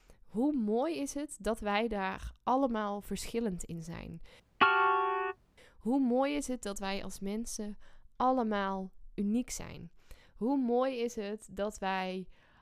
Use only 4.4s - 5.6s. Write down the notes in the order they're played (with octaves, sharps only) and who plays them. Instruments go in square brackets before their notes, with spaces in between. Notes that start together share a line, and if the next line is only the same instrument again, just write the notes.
[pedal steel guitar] F#4 G4 A5 C#6 F6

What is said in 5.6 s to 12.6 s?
Hoe mooi is het dat wij als mensen allemaal uniek zijn? Hoe mooi is het dat wij